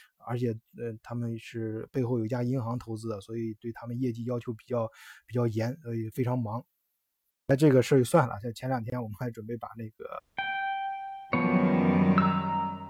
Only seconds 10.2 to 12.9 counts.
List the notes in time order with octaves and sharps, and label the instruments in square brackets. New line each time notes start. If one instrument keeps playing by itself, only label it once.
[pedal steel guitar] G5
[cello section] F#2 D#3 G3 [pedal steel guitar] F3 B3 C#5
[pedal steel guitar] A#5 E6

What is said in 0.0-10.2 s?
而且呃他们是背后有一家银行投资的，所以对他们业绩要求比较比较严，所以非常忙。那这个事儿就算了。像前两天我们还准备把那个